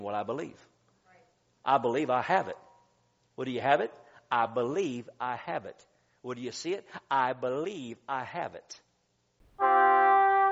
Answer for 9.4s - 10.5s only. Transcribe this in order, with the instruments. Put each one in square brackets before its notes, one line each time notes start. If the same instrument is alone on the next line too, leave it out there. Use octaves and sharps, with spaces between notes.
[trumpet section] C4 F4 G4